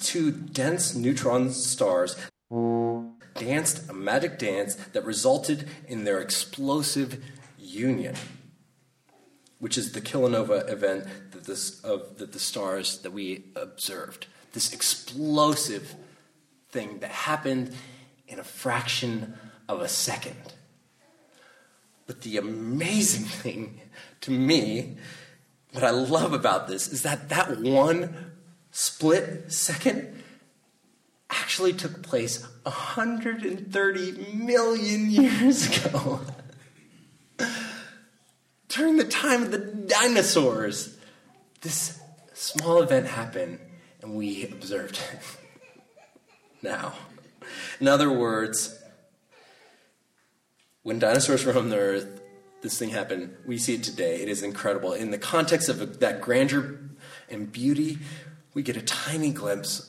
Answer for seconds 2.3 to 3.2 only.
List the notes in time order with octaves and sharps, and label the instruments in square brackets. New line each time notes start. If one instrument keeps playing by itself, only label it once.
[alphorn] A#2 [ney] A#3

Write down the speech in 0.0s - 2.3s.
two dense neutron stars